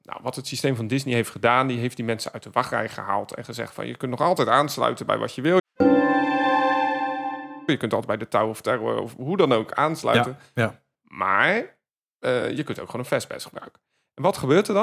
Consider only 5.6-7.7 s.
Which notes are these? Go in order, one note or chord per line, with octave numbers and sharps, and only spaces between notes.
C#4 D4 E4 B4 C5 G5 A5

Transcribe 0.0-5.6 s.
Nou, wat het systeem van Disney heeft gedaan, die heeft die mensen uit de wachtrij gehaald en gezegd van je kunt nog altijd aansluiten bij wat je wil.